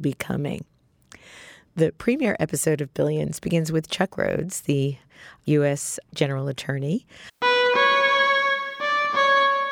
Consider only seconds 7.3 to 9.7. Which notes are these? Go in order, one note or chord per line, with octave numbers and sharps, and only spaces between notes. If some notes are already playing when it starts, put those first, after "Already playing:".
B4
C#5
D5
C#5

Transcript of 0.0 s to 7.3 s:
be coming. The premiere episode of Billions begins with Chuck Rhodes, the U.S. General Attorney,